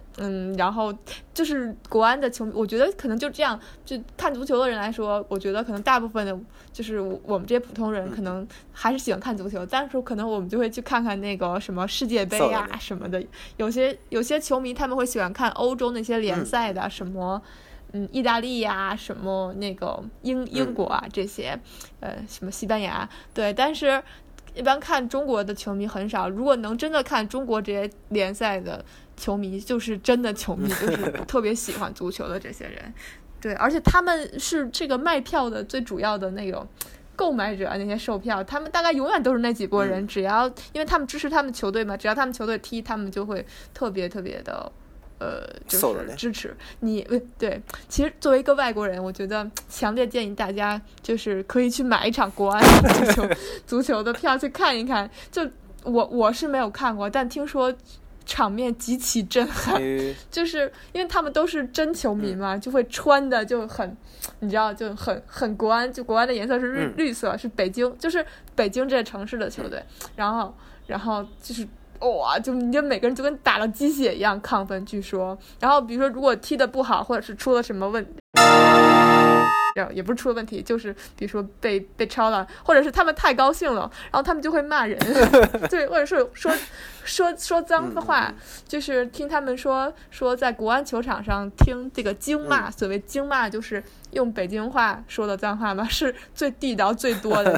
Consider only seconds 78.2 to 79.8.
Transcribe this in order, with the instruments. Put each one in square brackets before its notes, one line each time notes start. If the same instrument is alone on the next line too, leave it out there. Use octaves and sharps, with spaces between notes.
[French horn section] A#2 D#3 [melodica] G#4 A5 A#5 [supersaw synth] F5 E6 A6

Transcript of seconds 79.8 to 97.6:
也不是出了问题，就是比如说被被抄了，或者是他们太高兴了，然后他们就会骂人，对，或者是说说说脏话，就是听他们说说在国安球场上听这个京骂，所谓京骂就是用北京话说的脏话嘛， 是最地道最多的。